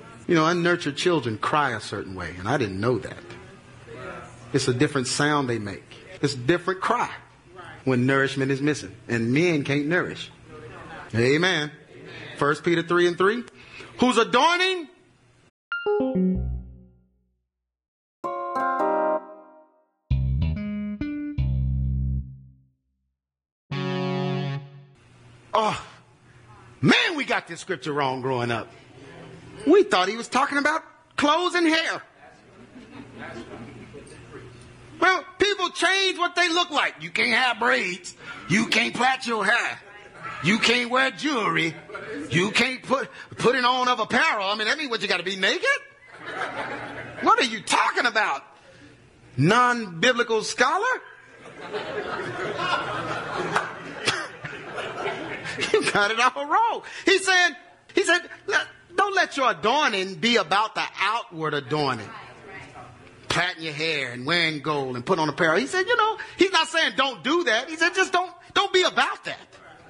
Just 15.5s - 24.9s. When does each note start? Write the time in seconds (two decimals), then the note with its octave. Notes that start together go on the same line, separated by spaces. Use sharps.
15.72 F6
15.86 G#4
16.00 C4
16.15 F#3
16.35 B1
18.24 F4 C#5
18.55 C4 F5
18.79 G3 D#4
20.10 C2
20.41 D#2
20.56 G#3
21.01 D4
21.38 C2
23.72 C#3 F#3